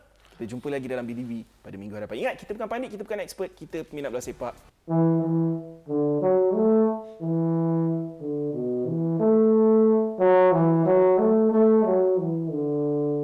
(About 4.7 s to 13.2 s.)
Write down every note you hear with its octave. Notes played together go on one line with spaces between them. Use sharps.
E3
E3
D3
F#3
A3
E3
D3
B2
E3
A3
F#3
E3
F#3
A3
A3
F#3
E3
D3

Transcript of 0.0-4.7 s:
Kita jumpa lagi dalam BDV pada minggu hadapan. Ingat, kita bukan panik, kita bukan expert. Kita peminat bola sepak.